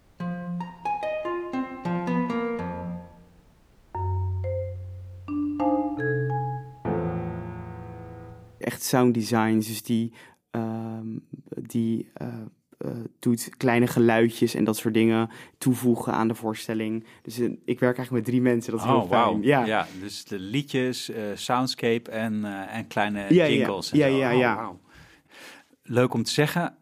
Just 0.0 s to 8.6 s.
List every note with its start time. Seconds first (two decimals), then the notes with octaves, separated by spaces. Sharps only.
0.20 F3
0.60 A#5
0.85 G#5
1.03 D#5
1.25 F4
1.53 C4
1.85 F3
2.07 B3
2.30 A#3
2.59 F2
3.95 F#2
4.44 C5
5.28 D4
5.60 D4 D#4 C5 F5 G#5 A5
5.97 C3 A4 G#6
6.30 G#5
6.85 E2 A2 F3 A3